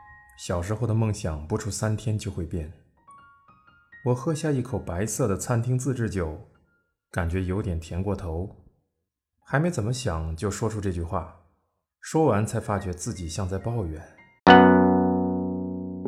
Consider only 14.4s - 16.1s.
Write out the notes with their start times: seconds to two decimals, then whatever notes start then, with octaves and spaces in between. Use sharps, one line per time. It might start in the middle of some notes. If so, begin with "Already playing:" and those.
14.47 F#2 B3 F#5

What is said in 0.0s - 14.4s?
小时候的梦想不出三天就会变。我喝下一口白色的餐厅自制酒，感觉有点甜过头，还没怎么想就说出这句话。说完才发觉自己像在抱怨。